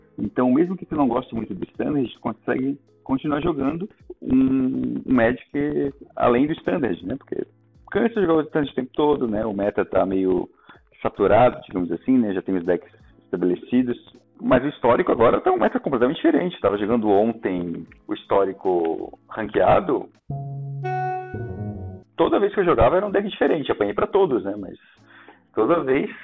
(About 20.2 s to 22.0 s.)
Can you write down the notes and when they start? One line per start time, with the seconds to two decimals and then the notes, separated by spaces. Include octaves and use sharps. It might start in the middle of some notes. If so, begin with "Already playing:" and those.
20.30 C#3
20.84 F#4
21.34 G#2
21.39 A#2
21.49 F#2
21.57 G#2
21.75 F#2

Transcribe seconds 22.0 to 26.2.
Toda vez que eu jogava era um deck diferente. Apanhei para todos, né? Mas toda vez